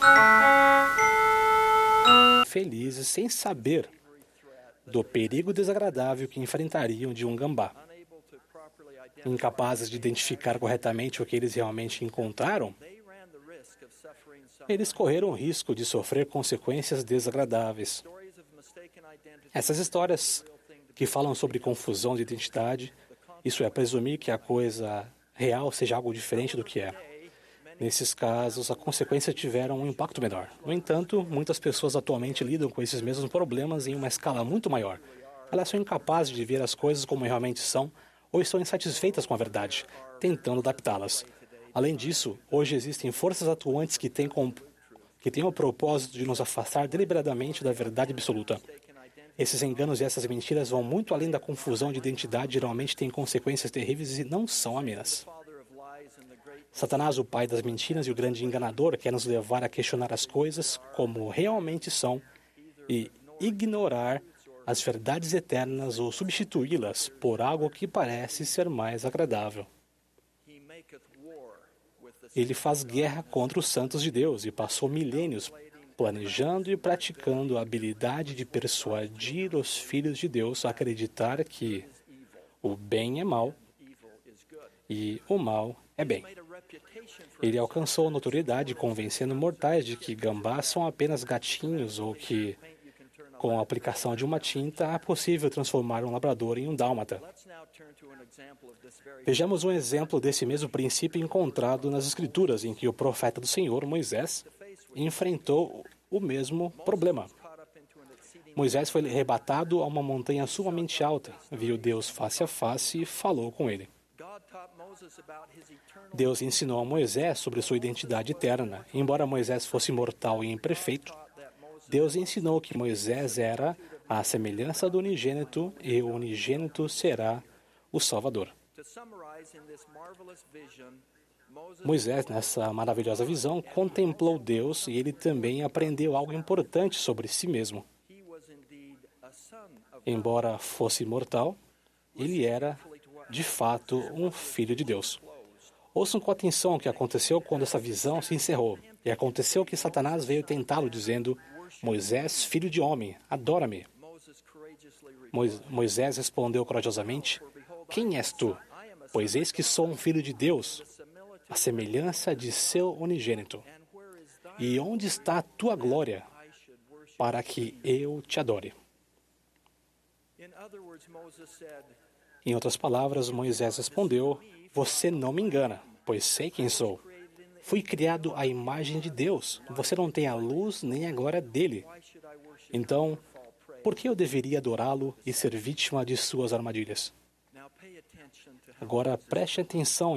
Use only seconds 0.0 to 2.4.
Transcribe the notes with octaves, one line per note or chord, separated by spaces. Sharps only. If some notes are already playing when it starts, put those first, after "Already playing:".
C#4 E6 F#6
A3 B6
C#4
A4 C7
B3 E6 F7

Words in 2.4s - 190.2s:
felizes sem saber do perigo desagradável que enfrentariam de um gambá. Incapazes de identificar corretamente o que eles realmente encontraram, eles correram o risco de sofrer consequências desagradáveis. Essas histórias que falam sobre confusão de identidade, isso é presumir que a coisa real seja algo diferente do que é. Nesses casos, a consequência tiveram um impacto menor. No entanto, muitas pessoas atualmente lidam com esses mesmos problemas em uma escala muito maior. Elas são incapazes de ver as coisas como realmente são ou estão insatisfeitas com a verdade, tentando adaptá-las. Além disso, hoje existem forças atuantes que têm, com, que têm o propósito de nos afastar deliberadamente da verdade absoluta. Esses enganos e essas mentiras vão muito além da confusão de identidade, geralmente têm consequências terríveis e não são amenas. Satanás, o pai das mentiras e o grande enganador, quer nos levar a questionar as coisas como realmente são e ignorar as verdades eternas ou substituí-las por algo que parece ser mais agradável. Ele faz guerra contra os santos de Deus e passou milênios planejando e praticando a habilidade de persuadir os filhos de Deus a acreditar que o bem é mal e o mal é bem. Ele alcançou notoriedade convencendo mortais de que gambás são apenas gatinhos ou que, com a aplicação de uma tinta, é possível transformar um labrador em um dálmata. Vejamos um exemplo desse mesmo princípio encontrado nas Escrituras, em que o profeta do Senhor, Moisés, enfrentou o mesmo problema. Moisés foi arrebatado a uma montanha sumamente alta, viu Deus face a face e falou com ele. Deus ensinou a Moisés sobre sua identidade eterna. Embora Moisés fosse mortal e imperfeito, Deus ensinou que Moisés era a semelhança do unigênito e o unigênito será o Salvador. Moisés, nessa maravilhosa visão, contemplou Deus e ele também aprendeu algo importante sobre si mesmo. Embora fosse mortal, ele era, de fato, um filho de Deus. Ouçam com atenção o que aconteceu quando essa visão se encerrou. E aconteceu que Satanás veio tentá-lo, dizendo: Moisés, filho de homem, adora-me. Moisés respondeu corajosamente: Quem és tu? Pois eis que sou um filho de Deus, a semelhança de seu unigênito. E onde está a tua glória para que eu te adore? Em outras palavras, Moisés respondeu: Você não me engana, pois sei quem sou. Fui criado à imagem de Deus. Você não tem a luz nem a glória dele. Então, por que eu deveria adorá-lo e ser vítima de suas armadilhas? Agora preste atenção